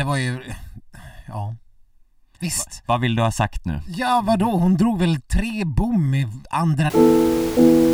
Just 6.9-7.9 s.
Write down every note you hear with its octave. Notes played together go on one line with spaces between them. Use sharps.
E3 B3 A4
E3 B3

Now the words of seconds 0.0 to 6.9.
det var ju, ja, visst. Vad vill du ha sagt nu? Ja, vadå? Hon drog väl tre bom i andra